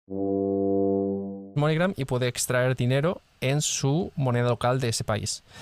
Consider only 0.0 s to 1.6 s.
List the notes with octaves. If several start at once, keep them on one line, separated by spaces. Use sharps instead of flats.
G2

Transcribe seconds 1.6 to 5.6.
MoneyGram y puede extraer dinero en su moneda local de ese país.